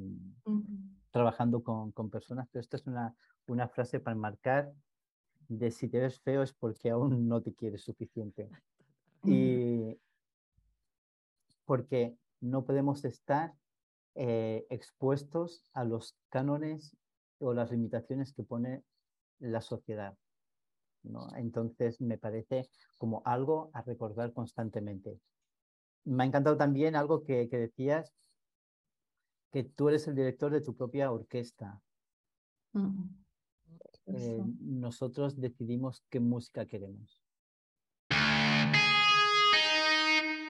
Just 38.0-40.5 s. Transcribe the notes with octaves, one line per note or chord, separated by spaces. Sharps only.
D2
G#4
D#4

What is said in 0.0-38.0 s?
trabajando con, con, personas, pero esta es una, una frase para marcar de si te ves feo es porque aún no te quieres suficiente. Y porque no podemos estar eh, expuestos a los cánones o las limitaciones que pone la sociedad. ¿No? Entonces me parece como algo a recordar constantemente. Me ha encantado también algo que, que decías que tú eres el director de tu propia orquesta. Eh, nosotros decidimos qué música queremos.